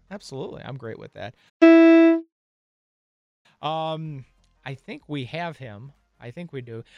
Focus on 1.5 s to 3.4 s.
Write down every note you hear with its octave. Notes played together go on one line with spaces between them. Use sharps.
E4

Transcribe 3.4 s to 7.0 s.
Um I think we have him. I think we do.